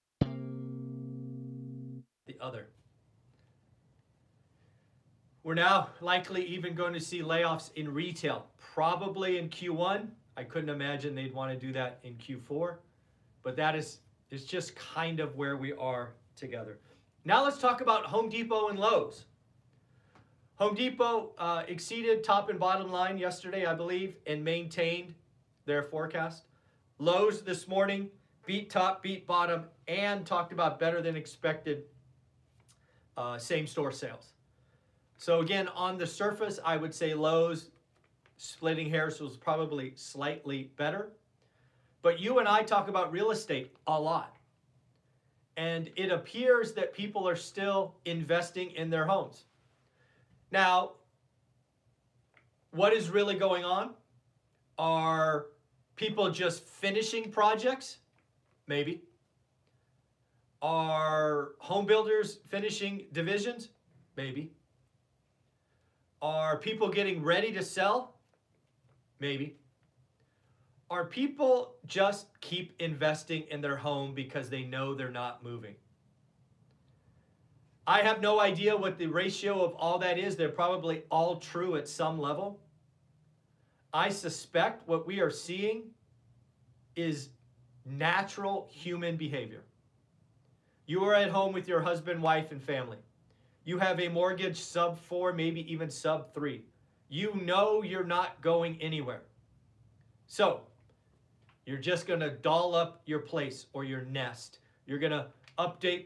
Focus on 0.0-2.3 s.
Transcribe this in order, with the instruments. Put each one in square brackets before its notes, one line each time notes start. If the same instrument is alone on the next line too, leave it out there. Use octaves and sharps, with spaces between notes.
[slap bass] C3 A#3